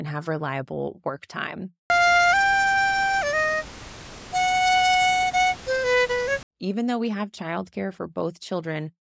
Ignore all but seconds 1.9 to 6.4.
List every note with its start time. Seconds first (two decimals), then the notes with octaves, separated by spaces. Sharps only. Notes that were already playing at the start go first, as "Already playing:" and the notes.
Already playing: F5
2.33 G5
3.23 D5
3.33 D#5
4.33 F#5
5.33 F#5
5.67 C5
5.84 B4
6.09 B4
6.28 C#5